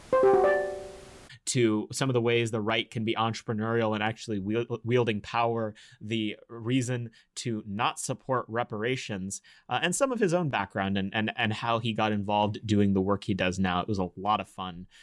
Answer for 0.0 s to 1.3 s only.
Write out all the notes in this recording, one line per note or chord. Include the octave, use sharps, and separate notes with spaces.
C5
G4
F#4
D5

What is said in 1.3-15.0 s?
to some of the ways the right can be entrepreneurial and actually wielding power, the reason to not support reparations, uh, and some of his own background and, and and how he got involved doing the work he does now. It was a lot of fun.